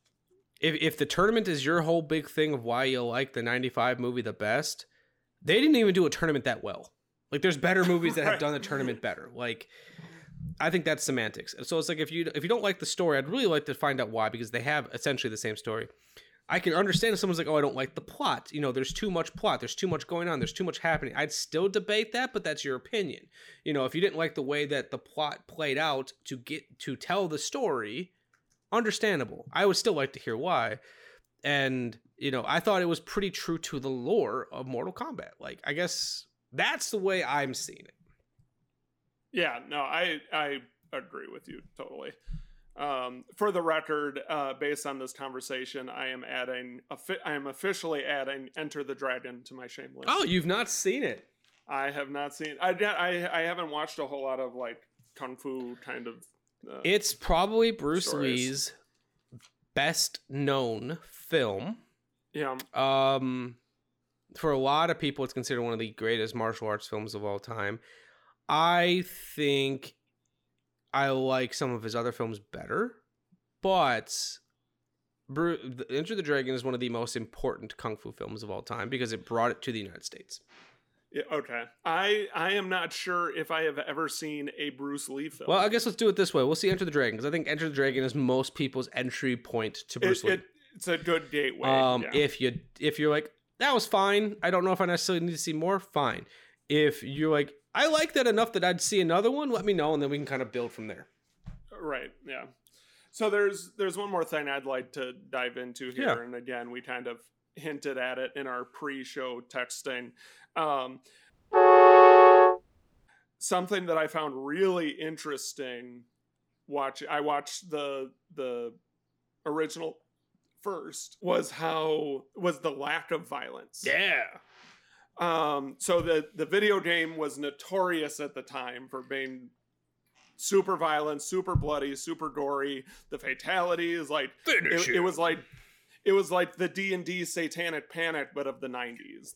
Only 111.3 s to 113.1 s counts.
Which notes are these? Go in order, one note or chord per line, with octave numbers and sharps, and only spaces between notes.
F#4 G#4 A4 C#5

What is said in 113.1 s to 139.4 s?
something that I found really interesting. Watch, I watched the the original first was how was the lack of violence. Yeah. Um, so the the video game was notorious at the time for being super violent, super bloody, super gory. The fatalities, like it, it was like it was like the D and D Satanic Panic, but of the '90s.